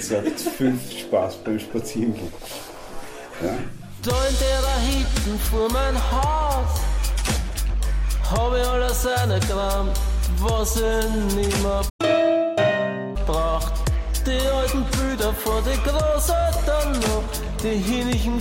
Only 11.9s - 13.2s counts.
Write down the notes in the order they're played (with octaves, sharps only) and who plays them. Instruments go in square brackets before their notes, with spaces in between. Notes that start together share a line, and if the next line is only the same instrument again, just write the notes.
[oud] E4 D#5
C3 G3 D#5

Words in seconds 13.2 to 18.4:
braucht. Die alten von den Großeltern noch die hinnigen